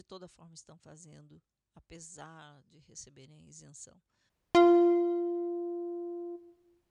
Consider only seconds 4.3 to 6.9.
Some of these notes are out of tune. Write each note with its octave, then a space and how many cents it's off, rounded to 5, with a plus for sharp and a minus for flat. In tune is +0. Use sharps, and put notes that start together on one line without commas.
F4 -15